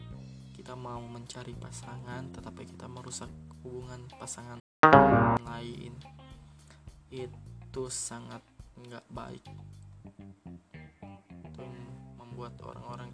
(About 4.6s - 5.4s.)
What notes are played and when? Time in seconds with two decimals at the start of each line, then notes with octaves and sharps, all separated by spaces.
4.83 D#3
4.93 C2 C#3
5.11 A#2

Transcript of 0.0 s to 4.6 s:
Kita mau mencari pasangan tetapi kita merusak hubungan pasangan